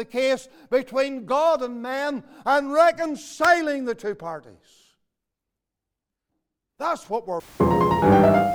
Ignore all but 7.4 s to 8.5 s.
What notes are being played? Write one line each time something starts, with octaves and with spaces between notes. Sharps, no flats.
E1 E2 C#3 F3 C6
A#5
C6
A#5
G#1 G2 E3 G#5
G5
E5
F5